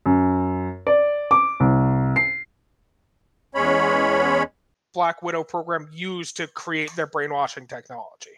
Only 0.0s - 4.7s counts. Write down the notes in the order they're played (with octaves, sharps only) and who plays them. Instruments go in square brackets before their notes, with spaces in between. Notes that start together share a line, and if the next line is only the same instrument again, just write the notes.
[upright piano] F#2
D5
D6
C2
C7
[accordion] E2 G#3 C#4 C#5 B5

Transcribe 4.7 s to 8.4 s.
Black Widow program used to create their brainwashing technology.